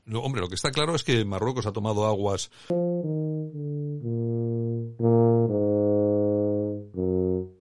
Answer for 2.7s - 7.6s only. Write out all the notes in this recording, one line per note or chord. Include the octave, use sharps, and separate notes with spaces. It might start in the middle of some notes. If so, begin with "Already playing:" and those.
Already playing: F3
D#3
D3
A#2
A#2
G#2
F#2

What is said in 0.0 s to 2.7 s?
No, hombre, lo que está claro es que Marruecos ha tomado aguas